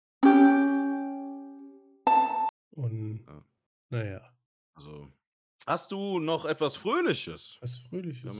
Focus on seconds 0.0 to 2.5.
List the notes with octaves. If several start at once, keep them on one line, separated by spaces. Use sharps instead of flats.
C#4 G4
A5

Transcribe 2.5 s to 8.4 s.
Und Ja. na ja. Also, hast du noch etwas Fröhliches? Was Fröhliches?